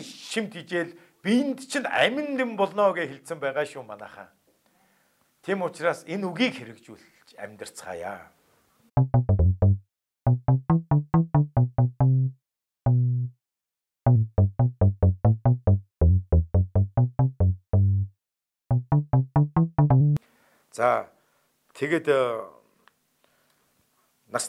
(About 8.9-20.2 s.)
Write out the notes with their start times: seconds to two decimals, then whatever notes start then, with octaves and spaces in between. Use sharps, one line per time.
8.97 C3
9.14 B2
9.29 G2
9.39 E2
9.45 F#2
9.62 G2
10.27 B2
10.48 C3
10.70 E3
10.91 D3
11.14 E3
11.34 D3
11.57 B2
11.78 B2
12.00 C3
12.86 B2
14.06 B2
14.16 A2
14.38 G2
14.59 B2
14.81 G2
15.03 F#2
15.25 A2
15.45 B2
15.67 G2
16.01 E2
16.10 F#2
16.32 E2
16.54 F#2
16.76 G2
16.97 B2
17.19 C3
17.40 F#2
17.73 G2
18.71 B2
18.92 D3
19.13 C3
19.36 D3
19.56 E3
19.78 D3
19.90 C3
20.01 D3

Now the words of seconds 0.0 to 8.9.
шимт хижээл биэнд чинь амин дэм болно гэж хэлсэн байгаа шүү манайхаа. Тийм учраас энэ үгийг хэрэгжүүлж амьдрцгаая.